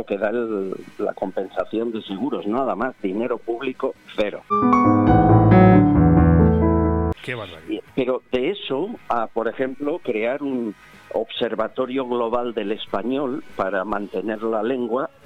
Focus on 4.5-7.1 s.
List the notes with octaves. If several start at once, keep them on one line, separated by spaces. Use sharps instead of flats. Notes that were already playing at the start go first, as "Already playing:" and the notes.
Already playing: G#3 D6
B3
C#6
G#2
A1 F#5
A2
F#3
D3
E2
E2
A3
E4
E4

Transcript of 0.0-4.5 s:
que da la compensación de seguros, nada más, dinero público cero.